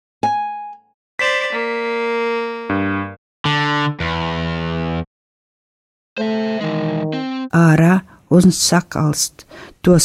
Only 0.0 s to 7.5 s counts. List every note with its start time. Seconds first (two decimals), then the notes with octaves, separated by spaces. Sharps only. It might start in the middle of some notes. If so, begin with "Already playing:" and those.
0.23 G#5
1.19 C5 D5 B6 E7
1.52 A#3
2.69 G2
3.45 D3
4.00 E2
6.18 A3 C5 E5
6.61 D#3 E3 G#3
7.13 C4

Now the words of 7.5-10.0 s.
ārā un sakalst, tos